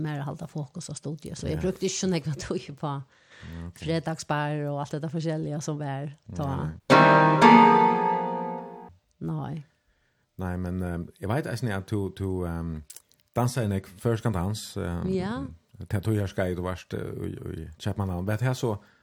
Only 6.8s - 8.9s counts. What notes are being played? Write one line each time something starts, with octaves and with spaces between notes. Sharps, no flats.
D#3 E3 G3 C4
F3 F#3 A#3 B3 G#4 A4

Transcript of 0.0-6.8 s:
mer å holde fokus av studiet. Så jeg brukte ikke noe tog på fredagsbar og alt det forskjellige som var. Ta.